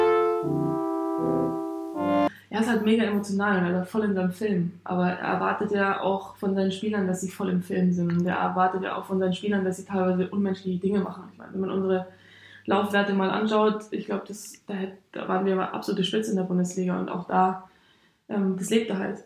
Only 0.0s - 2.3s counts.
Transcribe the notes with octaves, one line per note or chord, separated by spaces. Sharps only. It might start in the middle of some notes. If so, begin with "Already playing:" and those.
Already playing: F4 A4
F2 D3 F3 E4 G4
E2 C3 E3
G2 F3 D4 F4